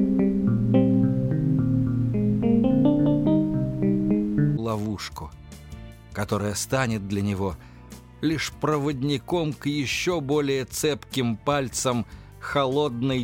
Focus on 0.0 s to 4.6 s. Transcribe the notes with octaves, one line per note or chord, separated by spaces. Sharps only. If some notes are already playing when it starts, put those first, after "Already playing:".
Already playing: G3 G#3 C4
G3
A#2
G3 C4
C3
D#3
A#2
A#2
G#3
G#3 A#3
C4
D3
D4
D3
D4
G3 D#4
C3
G3
G#3
D3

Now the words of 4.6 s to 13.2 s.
ловушку, которая станет для него– лишь проводником к еще более цепким пальцам холодной